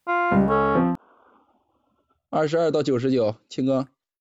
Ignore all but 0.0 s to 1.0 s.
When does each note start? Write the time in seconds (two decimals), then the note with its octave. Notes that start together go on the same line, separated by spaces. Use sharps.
0.08 F4
0.32 C#2 G3
0.49 C#4 A4
0.75 F3 C4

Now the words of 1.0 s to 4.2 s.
二十二到九十九，青哥，